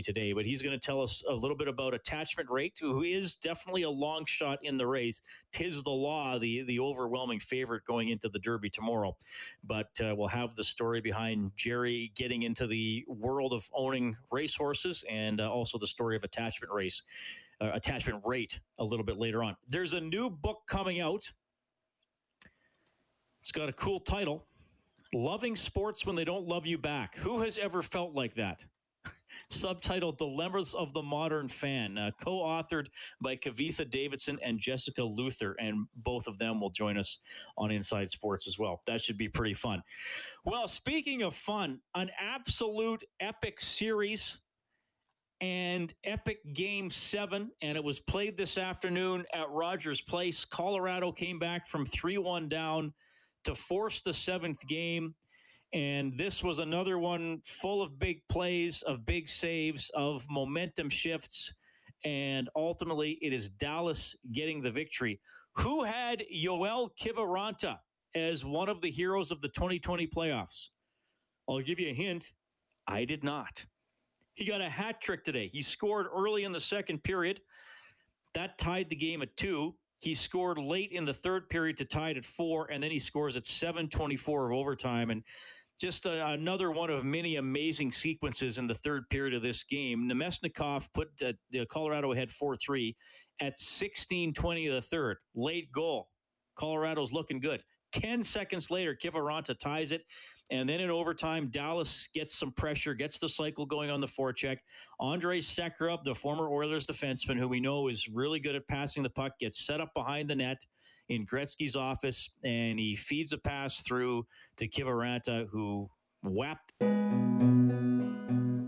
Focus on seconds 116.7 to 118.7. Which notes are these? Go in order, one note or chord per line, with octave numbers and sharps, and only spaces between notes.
G#3 B4
B2
B2
B3
G#3
B2